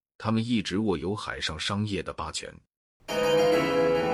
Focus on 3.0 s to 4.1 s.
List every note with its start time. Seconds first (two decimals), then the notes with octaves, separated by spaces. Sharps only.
3.09 G#2 E3 D#4 D#5
3.23 D#4 D#5
3.38 F4 F5
3.52 E2 C#3 E3 E4 E5
3.95 A2 E3